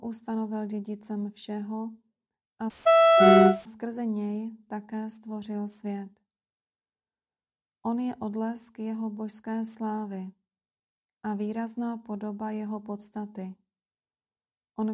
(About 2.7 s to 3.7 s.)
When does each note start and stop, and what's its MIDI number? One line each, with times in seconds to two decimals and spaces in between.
2.86 3.57 76
3.20 3.48 55
3.20 3.48 66
3.20 3.48 78